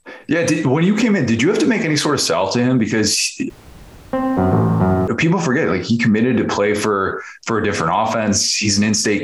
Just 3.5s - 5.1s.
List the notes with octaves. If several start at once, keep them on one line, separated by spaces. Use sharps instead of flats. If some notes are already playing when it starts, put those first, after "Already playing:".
C4
F#2
A1
F#2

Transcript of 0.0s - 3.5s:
Yeah, did, when you came in, did you have to make any sort of sell to him? Because